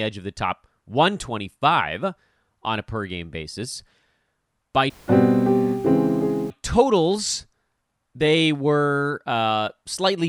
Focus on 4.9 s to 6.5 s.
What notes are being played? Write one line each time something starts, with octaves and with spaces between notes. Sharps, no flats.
B2 G3 C4 F#4
G4
C#3 E3 G#3 C4
G#4